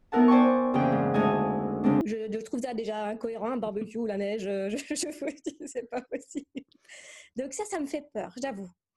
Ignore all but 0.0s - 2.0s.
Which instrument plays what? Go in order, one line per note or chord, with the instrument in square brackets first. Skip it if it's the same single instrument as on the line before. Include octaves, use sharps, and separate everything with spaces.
[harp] B3 D#4 E4 A#4 F#5 A5
C5 D5 G5 G#5 C#6
F2 C#3 E3 A#3 G#4 G5
G#2
D2 G#3 D4 D#4 D#5 G#5
C#3 G#3 C4 D4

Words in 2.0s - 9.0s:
Je, trouve ça déjà incohérent, un barbecue, la neige, je, je, c'est pas possible. Donc ça, ça me fait peur, j'avoue.